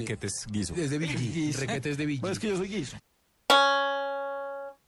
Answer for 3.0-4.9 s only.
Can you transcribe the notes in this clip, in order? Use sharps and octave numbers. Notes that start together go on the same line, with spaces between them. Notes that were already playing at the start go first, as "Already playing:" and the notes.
C#4